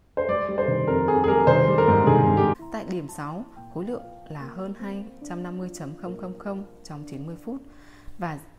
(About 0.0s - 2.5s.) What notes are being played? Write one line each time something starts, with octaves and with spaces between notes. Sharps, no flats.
C5
G3 D5
G3
C5
D#3
F2 A#4
F2 G#4
G#4
G3 A#4
D#3 C5
G3
A#4
G#2
D#3 G#4
G#2
G4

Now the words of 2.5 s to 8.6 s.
Tại điểm 6, khối lượng là hơn 250.000 trong 90 phút và